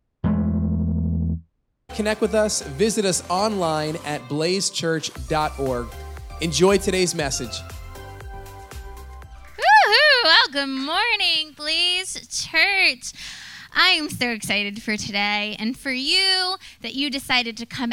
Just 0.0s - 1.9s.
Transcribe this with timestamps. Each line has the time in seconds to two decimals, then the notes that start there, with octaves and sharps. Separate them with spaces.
0.24 E2 G#3 A3